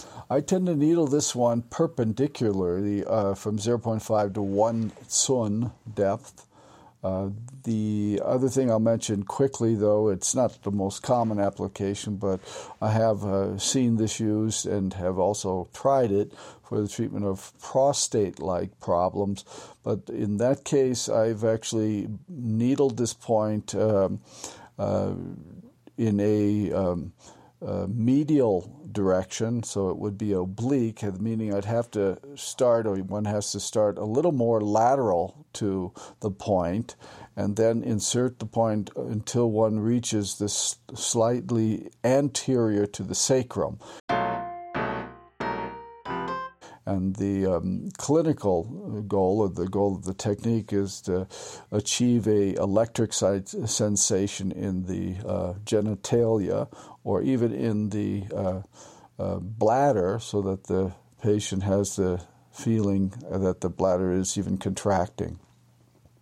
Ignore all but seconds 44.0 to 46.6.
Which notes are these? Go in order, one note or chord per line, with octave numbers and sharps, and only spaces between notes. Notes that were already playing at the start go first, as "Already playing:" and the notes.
C2 B2 F#3 A3 F4
C2 B2 F#3 A3
C2 B2 F#3 A3 A#4
C#2 C3 F3 B4
C5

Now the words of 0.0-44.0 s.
I tend to needle this one perpendicularly uh, from 0.5 to 1 sun depth. Uh, the other thing I'll mention quickly, though, it's not the most common application, but I have uh, seen this used and have also tried it for the treatment of prostate like problems. But in that case, I've actually needled this point um, uh, in a um, medial direction, so it would be oblique, meaning I'd have to start, or one has to start a little more lateral to the point, and then insert the point until one reaches this slightly anterior to the sacrum.